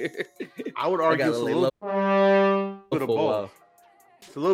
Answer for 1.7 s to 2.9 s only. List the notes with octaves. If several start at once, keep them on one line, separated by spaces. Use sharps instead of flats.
G3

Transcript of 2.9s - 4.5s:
bit of both. while. It's a little